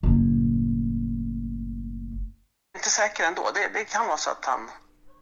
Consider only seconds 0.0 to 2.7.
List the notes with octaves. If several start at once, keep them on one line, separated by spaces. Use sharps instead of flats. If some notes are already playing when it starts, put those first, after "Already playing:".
F#1 A2